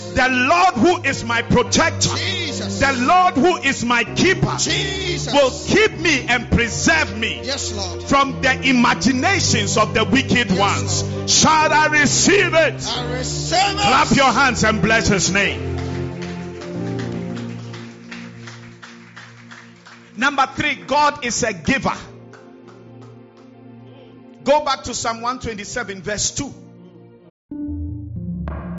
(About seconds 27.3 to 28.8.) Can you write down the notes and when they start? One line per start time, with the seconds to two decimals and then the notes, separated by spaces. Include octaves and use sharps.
27.51 D4
27.67 E2
27.88 A2
28.16 F3
28.34 D2
28.52 F3